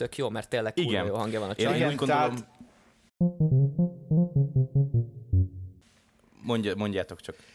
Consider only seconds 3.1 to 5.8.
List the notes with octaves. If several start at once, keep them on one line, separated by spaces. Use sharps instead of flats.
F3
D#3
C3
C#3
F3
D#3
F3
C#3
C3
C#3
A#2
F#2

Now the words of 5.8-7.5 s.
Mondja, mondjátok csak.